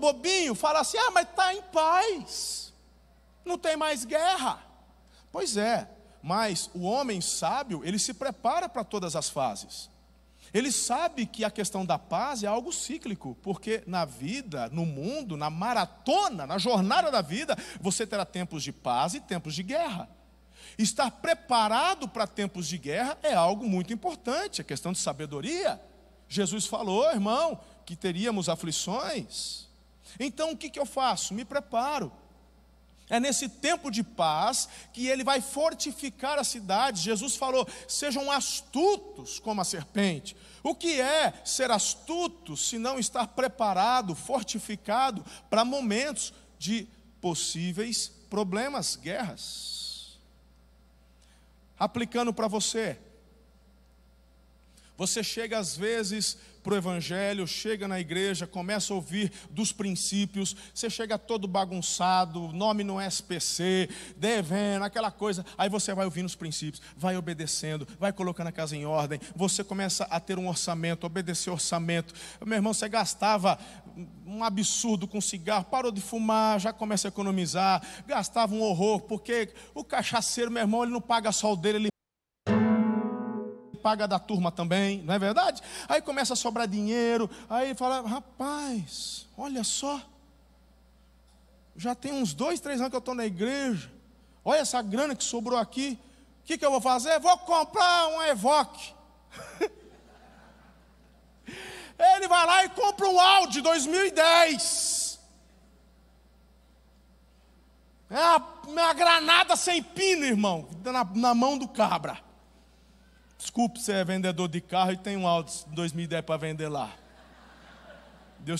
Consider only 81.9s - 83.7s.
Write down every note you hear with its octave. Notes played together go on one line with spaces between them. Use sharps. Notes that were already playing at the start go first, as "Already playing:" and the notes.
B2 G#3 A3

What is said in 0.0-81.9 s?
bobinho fala assim: ah, mas está em paz, não tem mais guerra. Pois é, mas o homem sábio, ele se prepara para todas as fases. Ele sabe que a questão da paz é algo cíclico, porque na vida, no mundo, na maratona, na jornada da vida, você terá tempos de paz e tempos de guerra. Estar preparado para tempos de guerra é algo muito importante, é questão de sabedoria. Jesus falou, irmão, que teríamos aflições. Então o que, que eu faço? Me preparo. É nesse tempo de paz que ele vai fortificar as cidades. Jesus falou: sejam astutos como a serpente. O que é ser astuto se não estar preparado, fortificado para momentos de possíveis problemas, guerras? Aplicando para você. Você chega às vezes para o Evangelho, chega na igreja, começa a ouvir dos princípios, você chega todo bagunçado, nome no SPC, devendo, aquela coisa, aí você vai ouvindo os princípios, vai obedecendo, vai colocando a casa em ordem, você começa a ter um orçamento, obedecer orçamento. Meu irmão, você gastava um absurdo com cigarro, parou de fumar, já começa a economizar, gastava um horror, porque o cachaceiro, meu irmão, ele não paga só o dele, ele